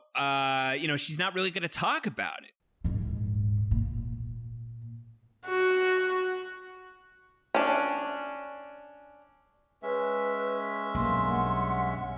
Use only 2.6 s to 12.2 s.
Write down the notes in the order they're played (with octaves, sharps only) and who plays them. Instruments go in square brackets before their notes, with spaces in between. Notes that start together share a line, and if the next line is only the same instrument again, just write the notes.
[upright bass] D#1 G#2
A#2
[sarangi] F#4
[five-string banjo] C#4 D4
[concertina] G#3 C#4 E5 [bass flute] B4
[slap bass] B1 G2 [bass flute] A#3 [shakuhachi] C6
[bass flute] F#5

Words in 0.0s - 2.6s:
Uh, you know, she's not really going to talk about it.